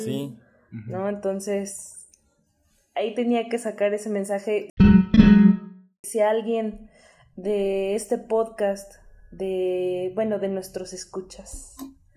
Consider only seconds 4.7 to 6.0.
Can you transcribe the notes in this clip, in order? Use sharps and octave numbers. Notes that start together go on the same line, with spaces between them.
F#3 G#3
A3
F#3 G#3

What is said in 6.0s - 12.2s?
Si alguien de este podcast de, bueno, de nuestros escuchas.